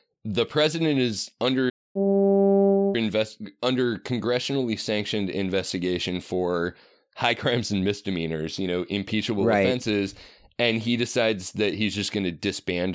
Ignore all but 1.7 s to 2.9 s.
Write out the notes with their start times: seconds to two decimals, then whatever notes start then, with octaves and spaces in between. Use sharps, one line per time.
1.97 G3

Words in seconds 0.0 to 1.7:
the president is under